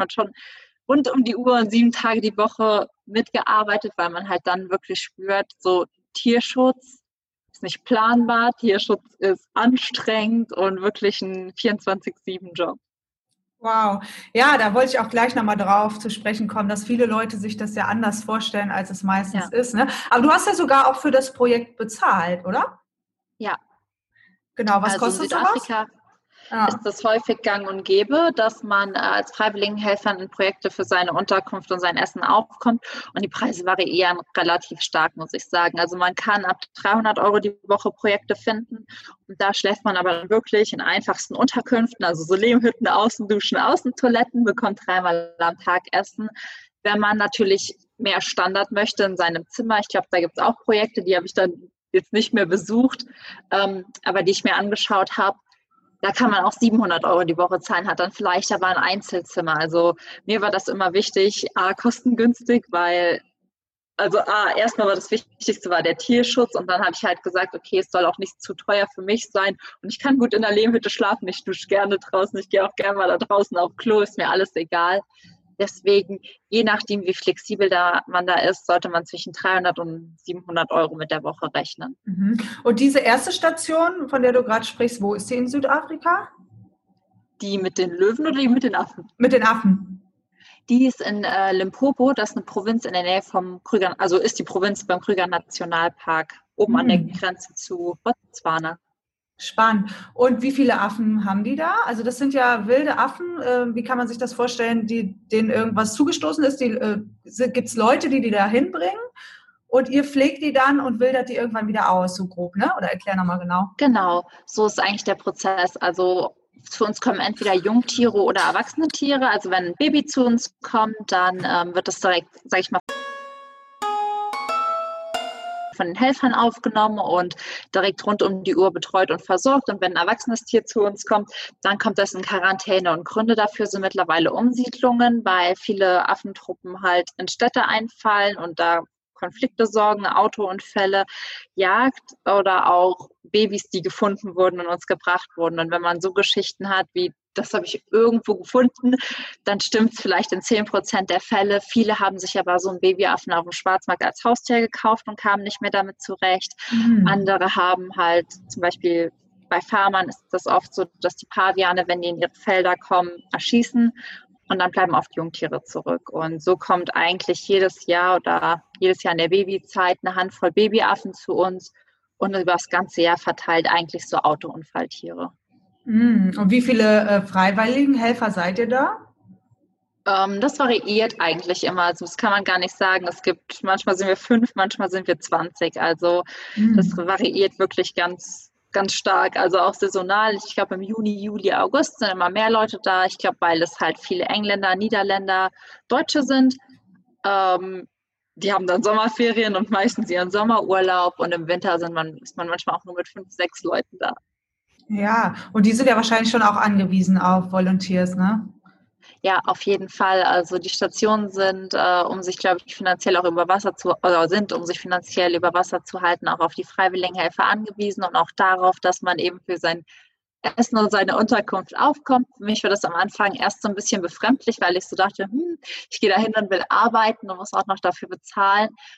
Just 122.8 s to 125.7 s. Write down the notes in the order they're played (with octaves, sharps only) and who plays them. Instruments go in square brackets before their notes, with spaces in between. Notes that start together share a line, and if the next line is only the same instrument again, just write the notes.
[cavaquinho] C#5
G#4
C#6
E5
F5